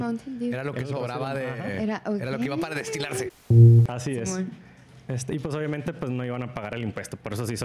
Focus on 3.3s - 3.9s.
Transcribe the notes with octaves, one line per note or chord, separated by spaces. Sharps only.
A#2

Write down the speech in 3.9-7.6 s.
Así es. Este, y pues obviamente pues no iban a pagar el impuesto, por eso se hizo